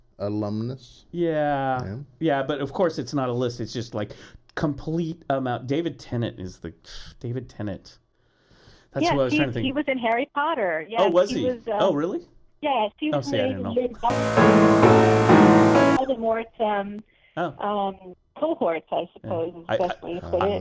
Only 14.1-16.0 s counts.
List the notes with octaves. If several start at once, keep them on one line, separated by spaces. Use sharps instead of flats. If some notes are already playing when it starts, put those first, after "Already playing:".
Already playing: A1 B4 D#5
A2 E3 G#3 A4 C#5
A1 F#4 A4
A2 E3 G#3 D#4 F#4
C#4 E4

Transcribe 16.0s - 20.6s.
Lord Voldemort's um, Oh, um, cohorts, I suppose, is I- the best way to put it.